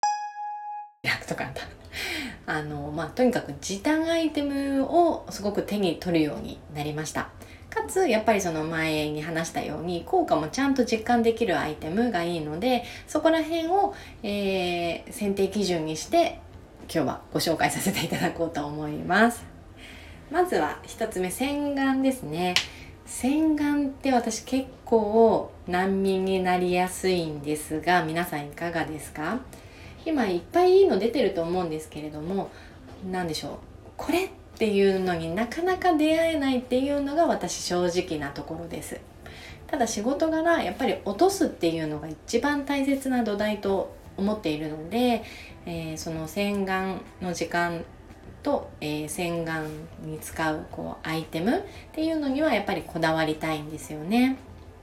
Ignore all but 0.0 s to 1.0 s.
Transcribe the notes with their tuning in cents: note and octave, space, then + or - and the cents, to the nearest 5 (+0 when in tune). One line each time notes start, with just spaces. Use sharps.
G#5 +5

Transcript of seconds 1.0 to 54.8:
楽と簡単。あのまあとにかく時短アイテムをすごく手に取るようになりました。かつやっぱりその前に話したように効果もちゃんと実感できるアイテムがいいのでそこら辺を、えー、選定基準にして今日はご紹介させていただこうと思います。まずは1つ目洗顔ですね。洗顔って私結構難民になりやすいんですが皆さんいかがですか？今いっぱいいいの出てると思うんですけれども何でしょう？これっていうのになかなか出会えないっていうのが私正直なところです。ただ仕事柄やっぱり落とすっていうのが一番大切な土台と思っているので、えー、その洗顔の時間と、えー、洗顔に使うこうアイテムっていうのにはやっぱりこだわりたいんですよね。